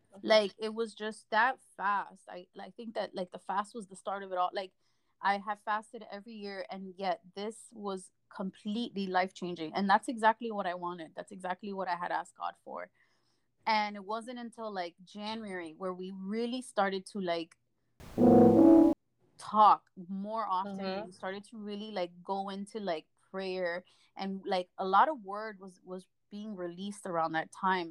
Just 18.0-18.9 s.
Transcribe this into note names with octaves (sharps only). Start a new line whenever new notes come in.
A2 F3 A#3 B3
C#4 D4 E4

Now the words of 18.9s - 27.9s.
talk more often. Mm-hmm. We started to really like go into like prayer and like a lot of word was was being released around that time.